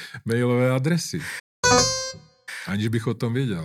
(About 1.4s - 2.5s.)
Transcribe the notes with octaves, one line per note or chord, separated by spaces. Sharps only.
B4
B3
C5